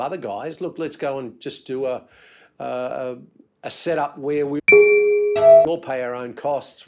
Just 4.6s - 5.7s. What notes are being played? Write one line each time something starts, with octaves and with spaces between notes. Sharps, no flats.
G#4 D7
D#2 E5